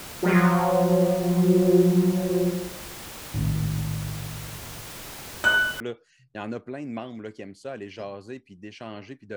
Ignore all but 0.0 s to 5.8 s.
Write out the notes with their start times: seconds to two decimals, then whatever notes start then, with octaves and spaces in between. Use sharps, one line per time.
0.22 F3 F#3
3.34 A#1 A2 D#3
5.44 F#6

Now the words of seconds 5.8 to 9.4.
Il y en a plein de membres qui aiment ça, aller jaser, puis d'échanger, puis de